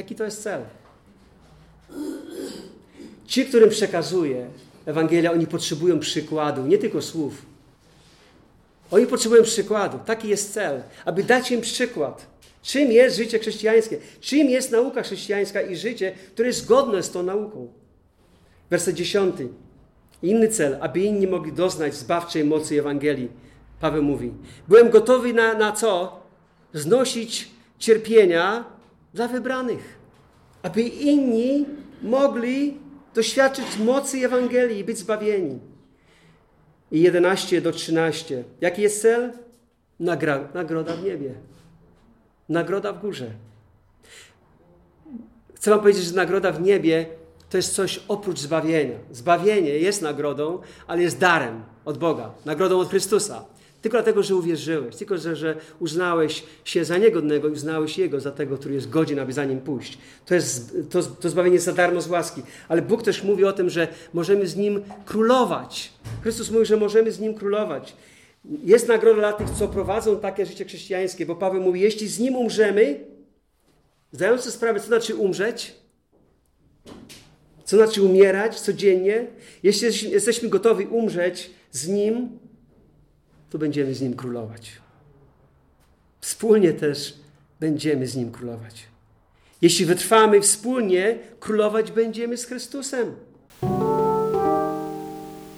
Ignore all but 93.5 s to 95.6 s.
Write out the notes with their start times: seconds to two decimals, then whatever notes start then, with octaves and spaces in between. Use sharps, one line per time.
93.62 C3 D#3 G3 F#4
93.81 A4
93.99 A4
94.34 G4
94.45 D#4